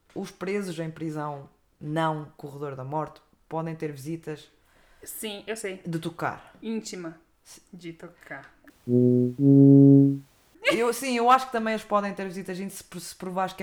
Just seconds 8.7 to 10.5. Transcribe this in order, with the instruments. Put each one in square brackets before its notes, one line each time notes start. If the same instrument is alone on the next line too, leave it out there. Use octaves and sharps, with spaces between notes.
[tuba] B2
C#3